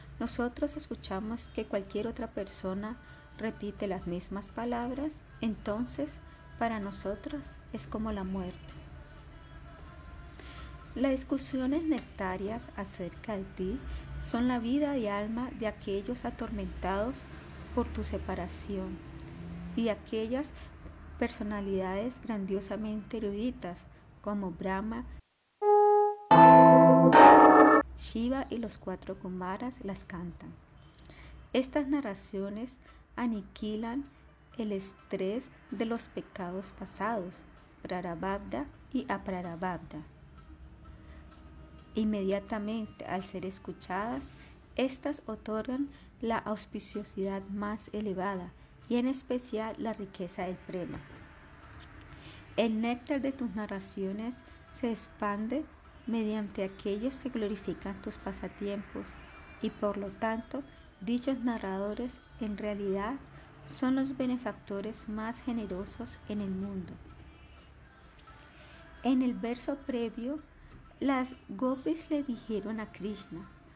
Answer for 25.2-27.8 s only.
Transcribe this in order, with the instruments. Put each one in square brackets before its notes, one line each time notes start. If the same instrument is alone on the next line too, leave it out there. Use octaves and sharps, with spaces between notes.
[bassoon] G#4
[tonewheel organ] E3 C4 [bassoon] E4 [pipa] A4
[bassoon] G2 [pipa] C3 F#3 G#3 [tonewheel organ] C#4 D#4 A4